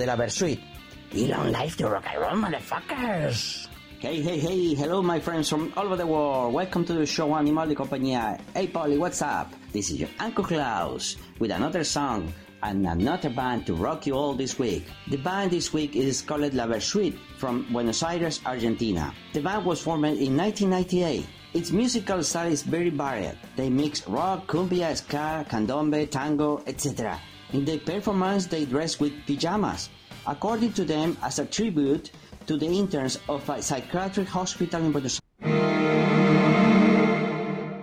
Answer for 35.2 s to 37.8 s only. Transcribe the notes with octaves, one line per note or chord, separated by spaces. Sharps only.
D#3 G3 A3 F4 A4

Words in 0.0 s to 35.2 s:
de la Versuit. Y long life to rock and roll, motherfuckers. Hey, hey, hey, hello my friends from all over the world. Welcome to the show Animal de Compañía. Hey Polly, what's up? This is your Uncle Klaus with another song and another band to rock you all this week. The band this week is called La Versuit from Buenos Aires, Argentina. The band was formed in 1998. Its musical style is very varied. They mix rock, cumbia, ska, candombe, tango, etc. In their performance, they dress with pajamas. According to them, as a tribute to the interns of a psychiatric hospital in Buenos